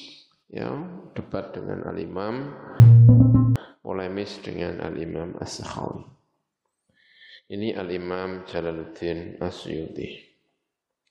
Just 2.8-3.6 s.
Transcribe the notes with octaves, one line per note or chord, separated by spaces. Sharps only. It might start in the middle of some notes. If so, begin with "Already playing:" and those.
Already playing: A#2
B3
C4
C4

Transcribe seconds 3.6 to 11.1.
polemis dengan al-imam As-Sakhawi. Ini al-imam Jalaluddin Asyuti.